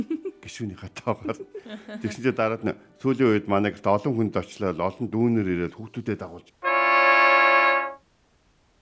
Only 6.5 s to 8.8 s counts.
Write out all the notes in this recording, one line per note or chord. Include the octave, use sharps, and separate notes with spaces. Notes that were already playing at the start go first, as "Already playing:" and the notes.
C#4 E4 F4 C#5 D5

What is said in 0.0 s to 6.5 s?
Гишүүний хатаагаар. Чинь дараад нь сүүлийн үед манай гэрт олон хүнд очлоо, олон дүүнер ирээд хүүхдүүдэд дагуулж